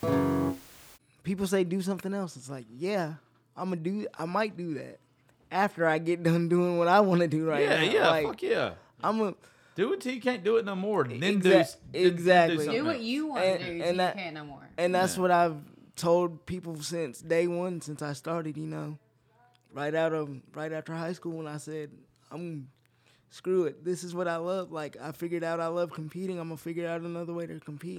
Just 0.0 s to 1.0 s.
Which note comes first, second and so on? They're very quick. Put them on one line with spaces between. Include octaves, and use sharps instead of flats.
E3 C#3 F#2